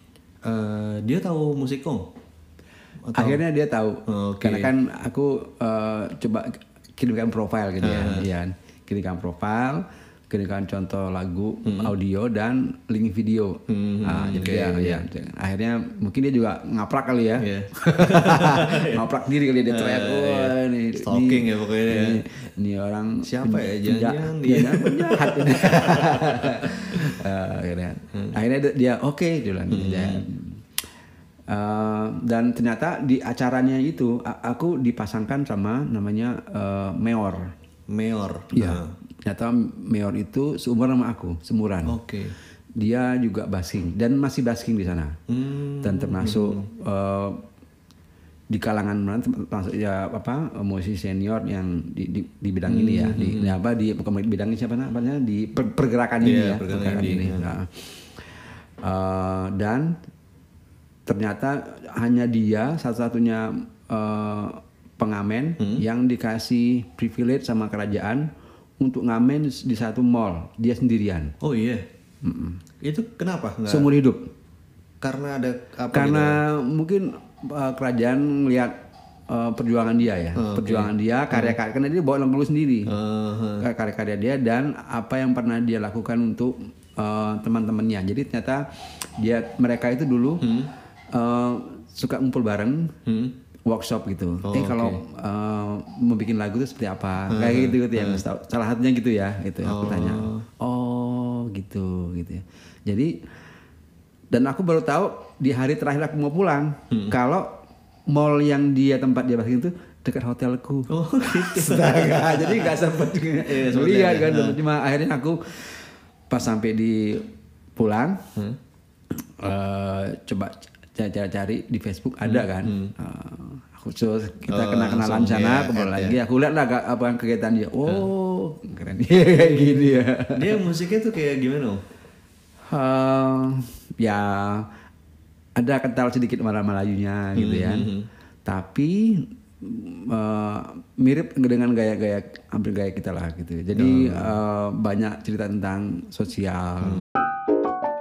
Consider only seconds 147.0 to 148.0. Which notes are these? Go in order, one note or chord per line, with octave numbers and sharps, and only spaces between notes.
G5 D#6 E6 F#6
D4 F4 G#4 A#4 C5 D#5
F#5 C#6
D5 A5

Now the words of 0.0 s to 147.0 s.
eh, dia tahu musik kong? Atau- Akhirnya dia tahu. Oke. Karena kan aku eh, coba kirimkan profil gitu ya, ya. Kirimkan profil, kirimkan contoh lagu, audio dan link video. Nah, jadi oke, dia, iya. ya, akhirnya mungkin dia juga ngaprak kali ya. Iya. ngaprak diri kali dia teriak, wah ini, Stalking ini- ya pokoknya ya. Ini, ini orang Siapa ya? Jangan-jangan dia. penjahat ini. Eh, akhirnya, akhirnya dia- oke dia bilang gitu. Dia, eh, dan ternyata di acaranya itu aku dipasangkan sama namanya eh, Meor. Mayor. Ya, ternyata Meor itu seumur sama aku, semuran. Oke. Dia juga basking dan masih basking di sana. Hmm. Dan termasuk eh, di kalangan mana termasuk ya apa musisi senior yang di, di, di bidang ini ya di, di apa di bukan bidang ini siapa namanya di per- pergerakan ini Iya, ya pergerakan ini, ya. Nah, eh, dan ternyata hanya dia satu-satunya eh, pengamen Hmm. yang dikasih privilege sama kerajaan untuk ngamen di satu mall dia sendirian Oh iya. Itu kenapa? Nggak? seumur hidup Karena ada apa karena mungkin uh, kerajaan melihat uh, perjuangan dia ya perjuangan dia karya-karya karena dia bawa lagu sendiri gitu? Eh, Kar- karya-karya dia dan apa yang pernah dia lakukan untuk uh, teman-temannya jadi ternyata dia mereka itu dulu uh, suka ngumpul bareng hmm. Workshop gitu. Oh, eh kalau uh, mau bikin lagu itu seperti apa? Kayak gitu gitu ya Mas. salah satunya gitu ya gitu. Aku tanya oh gitu gitu ya. Jadi dan aku baru tahu di hari terakhir aku mau pulang kalau mall yang dia tempat dia basking itu dekat hotelku. Oh gitu. Astaga, jadi nggak sempet Iya, lihat kan cuma akhirnya aku pas sampai di pulang eh, coba cari-cari di Facebook ada kan? Eh, aku terus kita Oh, kenal kenalan langsung, sana ya, kemudian add lagi. aku lihat lah apa kegiatan dia. Oh keren. Kayak gini ya. Dia musiknya tuh kayak gimana? Eh, ya ada kental sedikit Malayunya gitu ya. tapi eh, mirip dengan gaya-gaya hampir gaya kita lah gitu jadi eh, banyak cerita tentang sosial